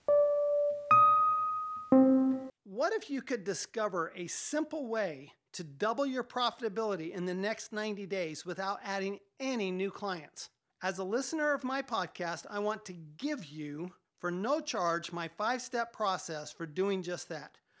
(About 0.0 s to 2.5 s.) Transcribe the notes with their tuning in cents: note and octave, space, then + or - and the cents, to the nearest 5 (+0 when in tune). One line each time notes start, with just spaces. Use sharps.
D5 -15
D#6 +10
C4 +10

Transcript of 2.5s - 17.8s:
What if you could discover a simple way to double your profitability in the next 90 days without adding any new clients? As a listener of my podcast, I want to give you, for no charge, my five step process for doing just that.